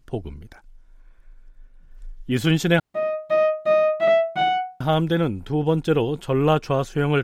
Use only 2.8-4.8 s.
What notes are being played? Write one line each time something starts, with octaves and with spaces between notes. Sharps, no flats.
D#5
D#5
D#5
E5
F#5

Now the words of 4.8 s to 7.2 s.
함대는 두 번째로 전라 좌수영을